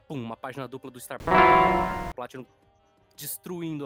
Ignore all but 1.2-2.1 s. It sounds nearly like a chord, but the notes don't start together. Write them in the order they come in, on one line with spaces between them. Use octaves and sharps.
E3 F#3 E4 F4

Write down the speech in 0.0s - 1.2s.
pum, uma página dupla do Star